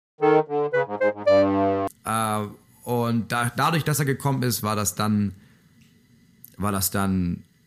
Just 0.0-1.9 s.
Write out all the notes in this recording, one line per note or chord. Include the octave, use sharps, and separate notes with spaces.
D#3 A4
D3
C#3 B4
G#2
G#2 C5
G#2
G2 D5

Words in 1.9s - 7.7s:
Äh, und da, dadurch, dass er gekommen ist, war das dann, war das dann,